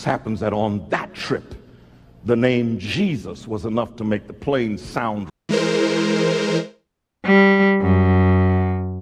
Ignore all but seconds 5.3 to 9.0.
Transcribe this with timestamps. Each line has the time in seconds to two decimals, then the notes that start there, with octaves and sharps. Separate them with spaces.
5.49 E3 G#3 A#4 C5
7.25 G3
7.81 F#2